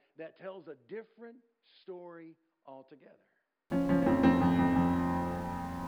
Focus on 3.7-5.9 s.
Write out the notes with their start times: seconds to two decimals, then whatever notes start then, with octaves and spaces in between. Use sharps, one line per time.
3.71 F3 C#4
3.89 F3 C#4
4.02 C#4
4.06 F2 C4
4.23 F2 C4
4.41 F2
4.59 F2
4.76 F2